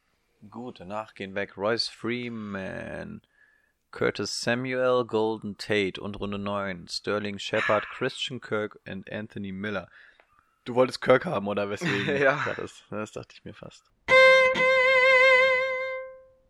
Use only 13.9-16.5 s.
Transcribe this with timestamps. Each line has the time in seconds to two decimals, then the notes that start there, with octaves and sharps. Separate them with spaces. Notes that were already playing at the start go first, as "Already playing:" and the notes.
14.09 C5
14.56 C5